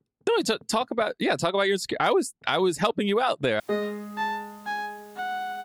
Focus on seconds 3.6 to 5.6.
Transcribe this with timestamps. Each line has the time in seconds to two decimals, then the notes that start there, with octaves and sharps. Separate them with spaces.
3.69 G#3 G#4 D#5
4.17 A5
4.66 G#5
5.16 F#5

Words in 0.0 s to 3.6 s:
no t- talk about yeah, talk about your. I was I was helping you out there.